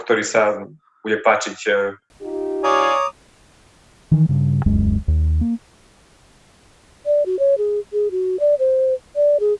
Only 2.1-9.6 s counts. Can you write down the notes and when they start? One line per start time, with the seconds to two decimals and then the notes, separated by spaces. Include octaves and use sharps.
2.22 D#4 F4 G4
2.64 C#5 D5 F5 G#5 A#5 D6 D#6
4.12 D#3 E3
4.29 G2 C#3
4.66 D#1 C#2 F#2 G#3
5.08 D#2
5.41 A#3
7.06 D5
7.26 F#4
7.39 C#5
7.58 G#4
7.93 G#4
8.11 F#4
8.40 D5
8.59 C5
9.16 D5
9.40 G#4